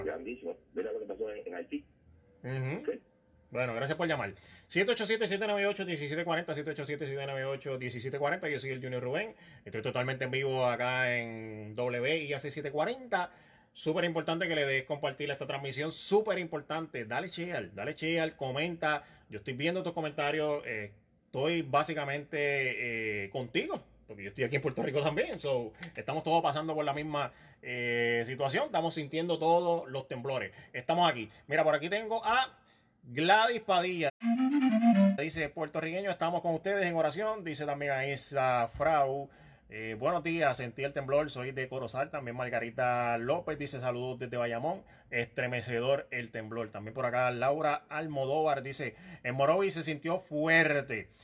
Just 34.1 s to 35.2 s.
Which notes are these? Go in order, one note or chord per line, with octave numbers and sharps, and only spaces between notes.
A#3
C4
D4
C4
A3
A#3
G3